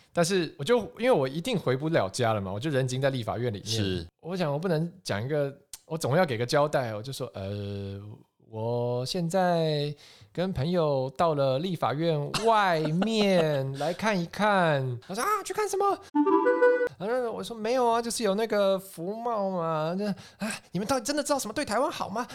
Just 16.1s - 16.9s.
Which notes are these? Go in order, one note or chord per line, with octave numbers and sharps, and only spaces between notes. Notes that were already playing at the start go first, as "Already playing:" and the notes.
D4
G4
E4
B4
B4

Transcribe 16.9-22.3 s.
然后我说没有啊，就是有那个福茂嘛。那啊，你们到底真的知道什么对台湾好吗？